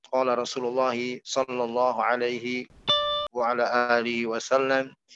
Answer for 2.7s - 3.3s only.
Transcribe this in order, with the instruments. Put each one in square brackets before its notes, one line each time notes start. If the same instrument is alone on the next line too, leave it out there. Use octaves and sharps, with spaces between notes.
[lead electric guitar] D5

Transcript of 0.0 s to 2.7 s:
قال رسول الله صلى الله عليه